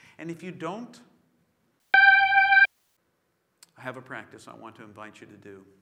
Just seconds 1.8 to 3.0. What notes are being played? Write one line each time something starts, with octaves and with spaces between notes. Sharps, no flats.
G5